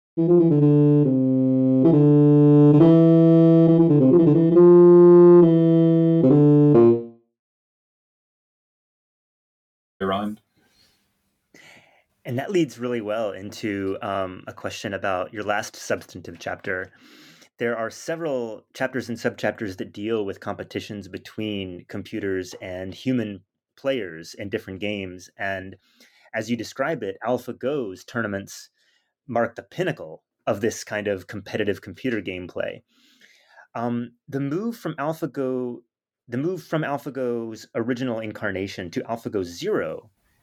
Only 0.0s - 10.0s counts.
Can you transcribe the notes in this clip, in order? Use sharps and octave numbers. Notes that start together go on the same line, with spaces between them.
E3
F3
E3
D3
D3
C3
E3
D3
D3
E3
E3
E3
D3
C3
F3
E3
D3
E3
E3
F3
E3
C3
D3
A#2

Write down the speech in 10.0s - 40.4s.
around. And that leads really well into um, a question about your last substantive chapter. There are several chapters and subchapters that deal with competitions between computers and human players in different games. And as you describe it, AlphaGo's tournaments mark the pinnacle of this kind of competitive computer gameplay. Um, the move from AlphaGo, the move from AlphaGo's original incarnation to AlphaGo Zero